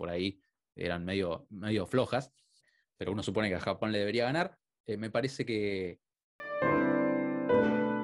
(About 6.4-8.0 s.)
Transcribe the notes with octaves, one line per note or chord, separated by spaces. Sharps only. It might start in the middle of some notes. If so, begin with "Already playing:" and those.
Already playing: D5
D3 G3 C4 E4 B4 C5
B2 A3 D4 B4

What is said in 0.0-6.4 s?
por ahí eran medio, medio flojas, pero uno supone que a Japón le debería ganar. Eh, me parece que